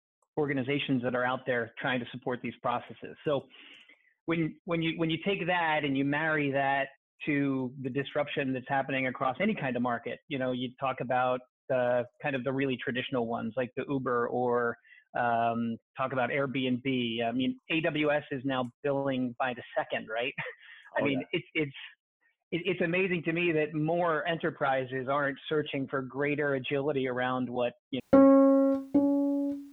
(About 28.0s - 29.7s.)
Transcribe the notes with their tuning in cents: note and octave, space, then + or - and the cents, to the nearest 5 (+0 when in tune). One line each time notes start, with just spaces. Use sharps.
C#4 -30
C#4 +30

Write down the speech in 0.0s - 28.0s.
organizations that are out there trying to support these processes. So when when you when you take that and you marry that to the disruption that's happening across any kind of market, you know, you talk about the kind of the really traditional ones like the Uber or Um, talk about Airbnb. I mean, AWS is now billing by the second, right? I Oh, mean, yeah. it's it's it's amazing to me that more enterprises aren't searching for greater agility around what you